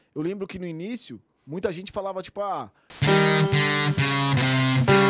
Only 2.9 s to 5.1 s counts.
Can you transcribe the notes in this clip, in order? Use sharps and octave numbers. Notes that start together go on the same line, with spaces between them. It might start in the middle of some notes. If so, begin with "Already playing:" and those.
D3
D#3 G3
D3
C#3
B2
C3
C#3 G3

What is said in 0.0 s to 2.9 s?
eu lembro que no início, muita gente falava, tipo, ah,